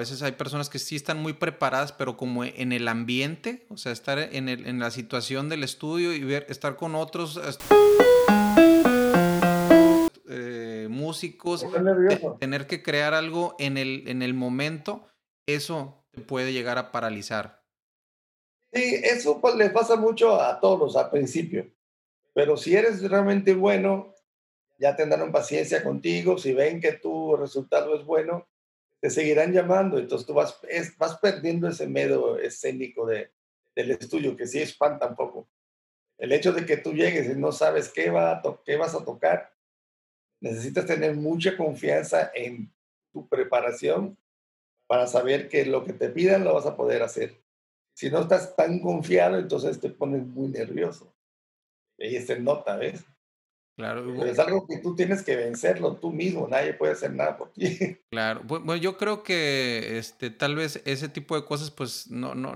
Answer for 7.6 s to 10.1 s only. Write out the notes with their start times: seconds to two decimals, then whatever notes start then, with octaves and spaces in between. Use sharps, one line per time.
7.71 G#4
8.00 B4
8.28 G#3
8.57 E4
8.85 B3
9.14 F3
9.42 F3
9.70 E4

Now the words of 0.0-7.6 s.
veces hay personas que sí están muy preparadas, pero como en el ambiente, o sea, estar en, el, en la situación del estudio y ver, estar con otros